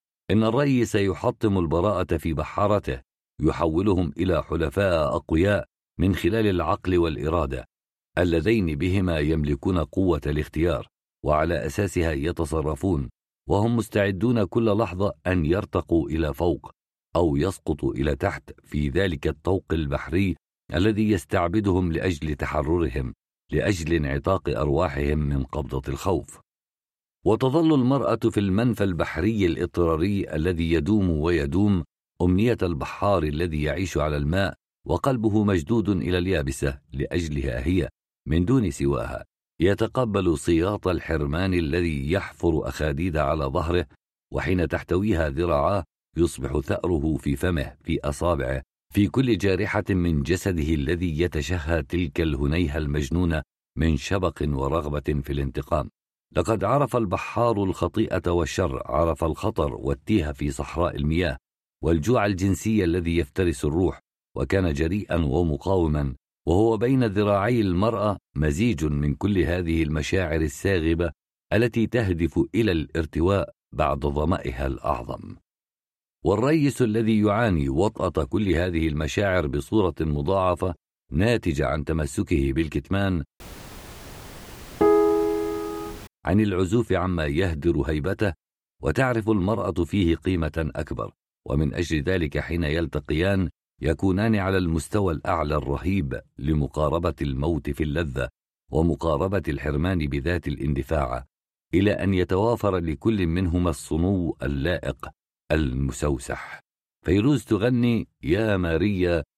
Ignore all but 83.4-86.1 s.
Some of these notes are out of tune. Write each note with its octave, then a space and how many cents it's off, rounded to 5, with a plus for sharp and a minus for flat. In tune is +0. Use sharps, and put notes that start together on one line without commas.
E4 +0 G#4 +0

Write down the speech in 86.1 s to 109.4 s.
عن العزوف عما يهدر هيبته وتعرف المرأة فيه قيمة أكبر. ومن أجل ذلك حين يلتقيان يكونان على المستوى الأعلى الرهيب لمقاربة الموت في اللذة ومقاربة الحرمان بذات الاندفاع إلى أن يتوافر لكل منهما الصنو اللائق المسوسح. فيروز تغني يا ماريا